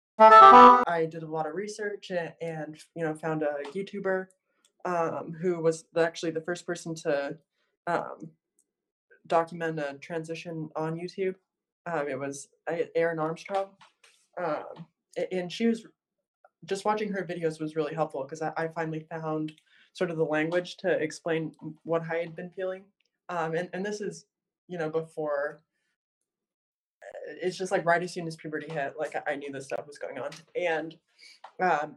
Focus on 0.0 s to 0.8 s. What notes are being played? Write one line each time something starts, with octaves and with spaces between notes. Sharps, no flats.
A3
A4
G4
B3